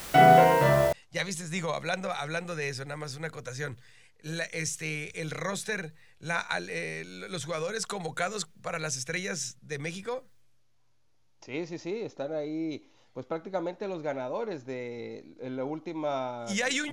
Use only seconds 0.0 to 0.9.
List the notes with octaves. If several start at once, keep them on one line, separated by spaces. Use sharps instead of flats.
C#3 E3 G3 B3 E5 F#5
A#4 C5
C#2 D5 E5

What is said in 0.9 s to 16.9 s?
ya vistes, digo, hablando, hablando de eso, nada más una acotación. La- este, el roster, la, al- eh, los jugadores convocados para las estrellas de México. Sí, sí, sí, están ahí, pues prácticamente los ganadores de la última Y hay un